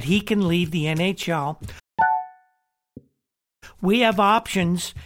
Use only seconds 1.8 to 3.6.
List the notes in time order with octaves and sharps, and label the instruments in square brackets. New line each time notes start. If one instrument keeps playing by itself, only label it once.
[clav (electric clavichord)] F#5 A5